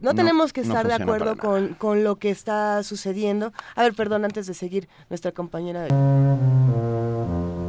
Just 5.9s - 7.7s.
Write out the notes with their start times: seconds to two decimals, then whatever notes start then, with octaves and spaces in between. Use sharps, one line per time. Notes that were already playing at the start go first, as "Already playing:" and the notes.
Already playing: C#3
6.39 C3
6.68 A#2
7.28 F2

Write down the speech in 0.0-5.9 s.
No, no- tenemos que no estar de acuerdo con, con lo que está sucediendo. A ver, perdón, antes de seguir, nuestra compañera